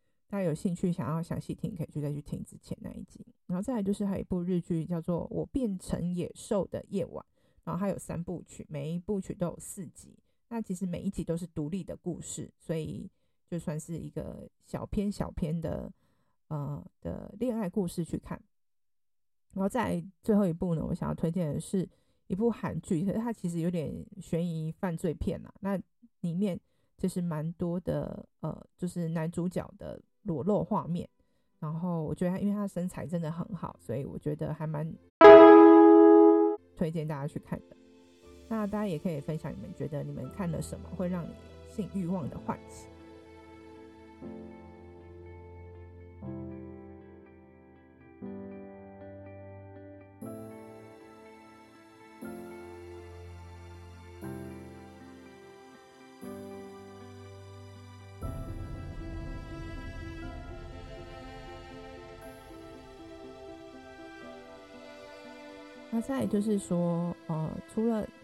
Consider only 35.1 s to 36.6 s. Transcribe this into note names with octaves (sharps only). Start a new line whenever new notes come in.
E4 G#4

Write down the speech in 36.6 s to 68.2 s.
推荐大家去看的。那大家也可以分享你们觉得你们看了什么会让你性欲望的唤起。那再就是说，呃，除了